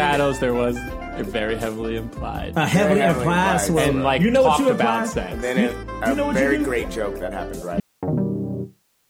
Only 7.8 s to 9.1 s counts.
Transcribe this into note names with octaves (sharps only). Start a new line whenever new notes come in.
F#2 B2 D#3 G3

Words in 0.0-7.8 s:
Shadows, there was a very heavily implied. A heavily heavily implied implied. swirl. and like you know what talked you about imply? sex. And then it, a You know what you very do? great joke that happened right.